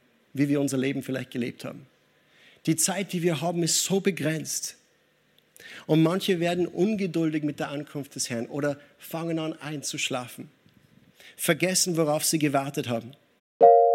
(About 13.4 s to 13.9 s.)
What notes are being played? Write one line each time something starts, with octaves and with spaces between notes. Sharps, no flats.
A#4 C#5 F5